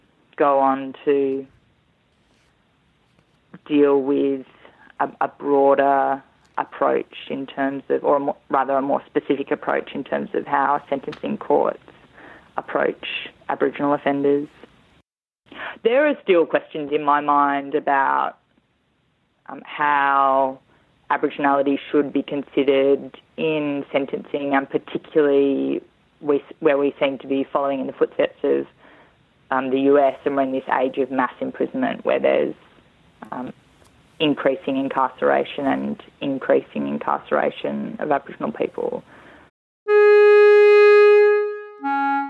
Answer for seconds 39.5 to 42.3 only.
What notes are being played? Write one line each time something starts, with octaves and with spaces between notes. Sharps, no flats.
G#4
C#4